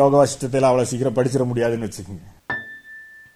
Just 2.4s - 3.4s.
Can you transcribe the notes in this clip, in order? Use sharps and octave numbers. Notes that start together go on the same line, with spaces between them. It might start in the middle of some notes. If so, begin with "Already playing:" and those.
A6